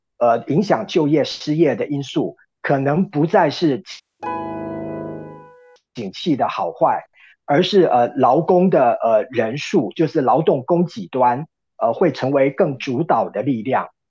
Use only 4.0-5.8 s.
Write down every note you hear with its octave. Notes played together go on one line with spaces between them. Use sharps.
G#1 D#2 G#2 E4 B4 G#5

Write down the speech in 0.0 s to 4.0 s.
呃影响就业失业的因素，可能不再是